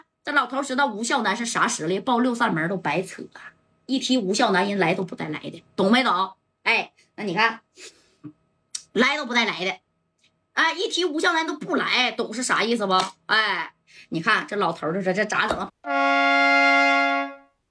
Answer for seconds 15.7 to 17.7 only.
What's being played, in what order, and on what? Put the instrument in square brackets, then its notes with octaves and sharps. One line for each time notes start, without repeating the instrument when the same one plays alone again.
[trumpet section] C#4 F5